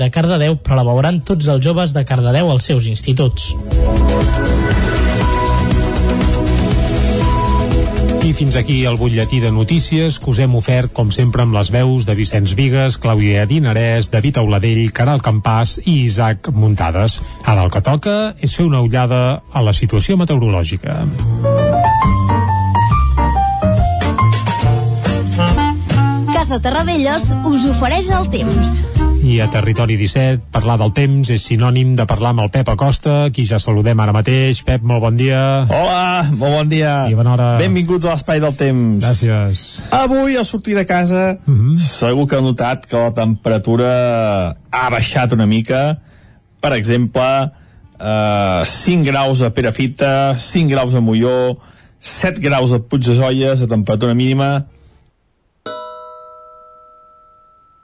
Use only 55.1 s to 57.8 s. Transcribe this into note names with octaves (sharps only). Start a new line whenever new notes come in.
B4 D#5 E6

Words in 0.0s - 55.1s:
de Cardedeu, però la veuran tots els joves de Cardedeu als seus instituts. Fins aquí el butlletí de notícies que us hem ofert, com sempre, amb les veus de Vicenç Vigues, Clàudia Dinarès, David Auladell, Caral Campàs i Isaac Muntades. Ara el que toca és fer una ullada a la situació meteorològica. Casa Terradellos us ofereix el temps. I a Territori 17, parlar del temps és sinònim de parlar amb el Pep Acosta, qui ja saludem ara mateix. Pep, molt bon dia. Hola, molt bon dia. I bona hora. Benvinguts a l'Espai del Temps. Gràcies. Avui, al sortir de casa, uh Mhm. -huh. segur que heu notat que la temperatura ha baixat una mica. Per exemple, eh, 5 graus a Perafita, 5 graus a Molló, 7 graus a Puig de Zolles, a temperatura mínima,